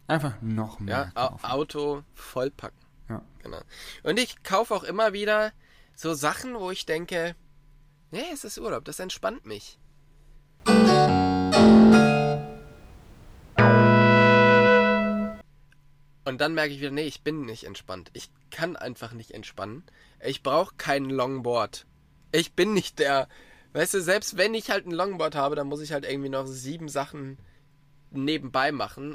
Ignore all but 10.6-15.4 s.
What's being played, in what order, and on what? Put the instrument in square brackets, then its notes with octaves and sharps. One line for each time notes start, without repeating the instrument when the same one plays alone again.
[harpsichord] C2 A3 B4 D6
D3 F#4 C#5 G5
F#2
A1 F2 C3 C#4 D5 D#5
D3 F5 G#5 D#6
[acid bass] A#2 [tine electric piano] G#3 [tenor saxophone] B4 [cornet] E5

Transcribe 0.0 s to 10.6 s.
Einfach noch mehr Ja, Au- kaufen. Auto vollpacken. Ja. Genau. Und ich kaufe auch immer wieder so Sachen, wo ich denke, nee, es ist Urlaub, das entspannt mich.